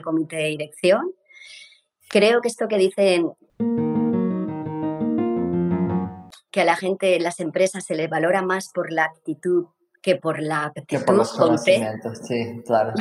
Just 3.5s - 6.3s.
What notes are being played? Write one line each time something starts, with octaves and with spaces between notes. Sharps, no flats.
A#3
D#3
A#3
F#3
D#4
D#3
D#3
D#4
A#3
F4
F2
F3
F#2
F#2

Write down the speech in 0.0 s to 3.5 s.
comité de dirección. Creo que esto que dicen